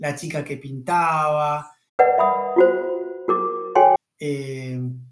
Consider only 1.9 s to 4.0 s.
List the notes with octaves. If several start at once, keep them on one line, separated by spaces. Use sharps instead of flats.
A#4 B4 D5 D#5 F#5
E5 B5 D#6
F4 F#4 C5
F#4 A#4 D6
F#4 A4 C#5 G5 G#5 C6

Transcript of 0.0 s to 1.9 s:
chica que pintaba,